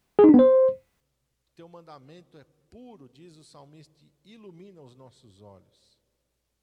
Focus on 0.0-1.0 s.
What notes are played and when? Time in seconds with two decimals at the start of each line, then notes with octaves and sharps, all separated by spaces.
0.19 G#4
0.24 D#4
0.29 D4
0.34 B3
0.39 C5